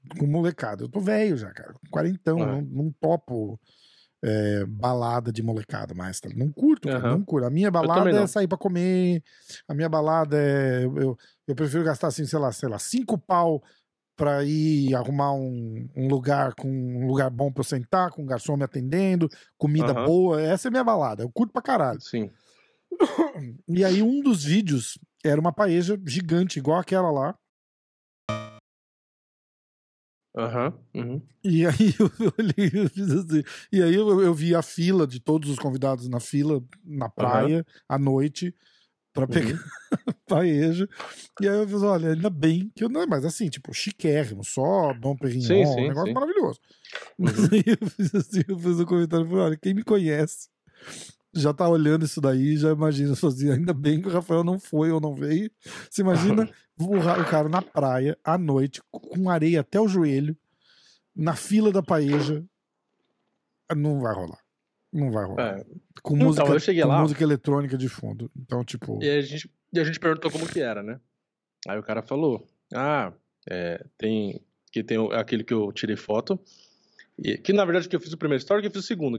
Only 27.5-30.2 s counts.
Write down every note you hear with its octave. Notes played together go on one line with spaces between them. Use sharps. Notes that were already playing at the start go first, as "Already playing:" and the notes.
A2 D#5 D6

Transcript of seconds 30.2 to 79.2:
Aham. Uhum. E aí eu olhei, eu fiz assim. E aí eu, eu vi a fila de todos os convidados na fila, na praia, à noite, pra pegar a paeja. E aí eu fiz, olha, ainda bem que eu não, mas assim, tipo, chiquérrimo, só Dom Perignon, Sim, sim, um negócio sim. maravilhoso. Mas aí eu fiz assim, eu fiz um comentário, falei, olha, quem me conhece já tá olhando isso daí, já imagina, assim, ainda bem que o Rafael não foi ou não veio. Você imagina o cara na praia, à noite, com areia até o joelho, na fila da paeja. Não vai rolar. Não vai rolar. É. Com, Então, música, eu cheguei com lá- música eletrônica de fundo. Então, tipo. E a, gente, e a gente perguntou como que era, né? Aí o cara falou: Ah, é, tem. Que tem o- aquele que eu tirei foto. E, que na verdade que eu fiz o primeiro story que eu fiz o segundo,